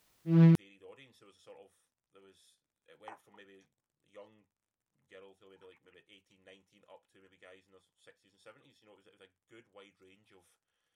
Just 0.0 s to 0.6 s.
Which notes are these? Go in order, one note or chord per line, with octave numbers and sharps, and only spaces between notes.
E3